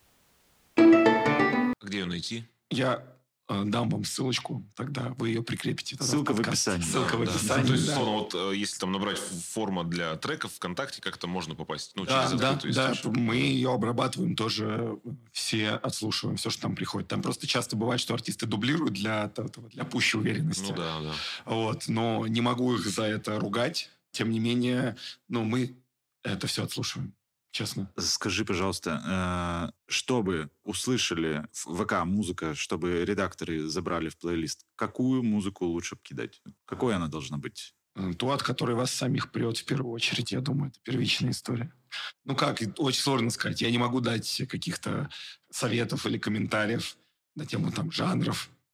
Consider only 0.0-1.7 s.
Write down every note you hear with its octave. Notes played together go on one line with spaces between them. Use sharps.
E4
E5
A4
D3
G4
B3